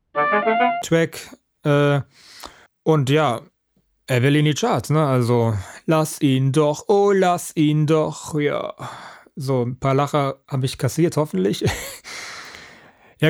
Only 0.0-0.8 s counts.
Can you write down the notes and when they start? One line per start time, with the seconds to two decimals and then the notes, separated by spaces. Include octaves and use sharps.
0.16 D3 D5
0.32 G#3
0.46 A3 F5
0.60 B3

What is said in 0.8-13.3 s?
Track. Äh, und ja, er will in die Charts, ne? Also lass ihn doch, oh, lass ihn doch, ja. So, ein paar Lacher habe ich kassiert, hoffentlich. Ja